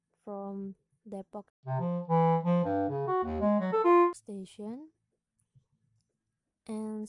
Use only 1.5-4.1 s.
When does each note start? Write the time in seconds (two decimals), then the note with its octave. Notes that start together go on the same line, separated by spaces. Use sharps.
1.66 C3
1.80 F3
2.08 E3
2.43 F3
2.64 G2
2.89 C#3
3.07 F#4
3.23 D#2
3.41 G#3
3.60 F#3
3.72 A4
3.84 F4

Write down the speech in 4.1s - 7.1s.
station, and